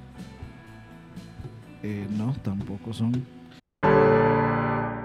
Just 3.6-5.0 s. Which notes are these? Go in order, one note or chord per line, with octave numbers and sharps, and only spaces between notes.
A#1 D3 G3 C#5 A5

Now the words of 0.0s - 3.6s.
Eh, no, tampoco son.